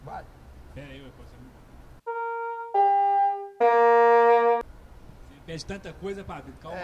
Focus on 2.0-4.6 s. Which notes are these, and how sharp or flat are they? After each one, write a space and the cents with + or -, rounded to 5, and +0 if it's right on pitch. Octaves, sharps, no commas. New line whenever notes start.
A#4 -10
G4 +30
A#3 +10